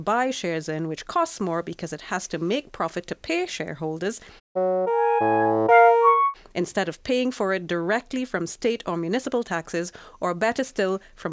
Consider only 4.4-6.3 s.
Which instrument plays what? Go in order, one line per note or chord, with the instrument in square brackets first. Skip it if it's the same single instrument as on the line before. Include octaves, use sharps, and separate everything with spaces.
[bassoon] F#3
[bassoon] A#4 [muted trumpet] G#5
[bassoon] A2
[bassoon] A#4 [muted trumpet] F5
[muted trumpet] C#6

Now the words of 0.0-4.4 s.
buy shares in, which costs more because it has to make profit to pay shareholders